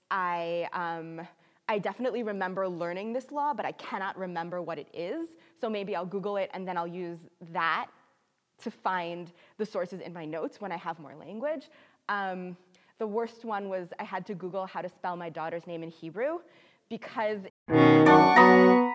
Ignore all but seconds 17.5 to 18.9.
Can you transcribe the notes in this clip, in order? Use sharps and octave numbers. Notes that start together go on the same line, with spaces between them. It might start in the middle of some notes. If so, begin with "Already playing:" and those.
B2 D#3 C#4
F#2 D4 D5 F#5 C#6
F#3 B3 A#5 B5 D#6